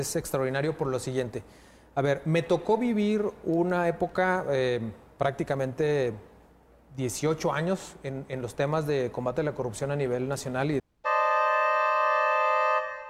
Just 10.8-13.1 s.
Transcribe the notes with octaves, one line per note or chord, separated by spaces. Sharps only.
C5 D5 D#5 A5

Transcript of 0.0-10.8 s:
extraordinario por lo siguiente. A ver, me tocó vivir una época eh, prácticamente 18 años en, los temas de combate a la corrupción a nivel nacional y de